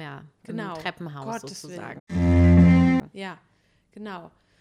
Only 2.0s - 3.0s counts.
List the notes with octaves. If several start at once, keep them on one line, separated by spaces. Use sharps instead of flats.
F2
C4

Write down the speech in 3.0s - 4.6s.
Willen. Ja, genau.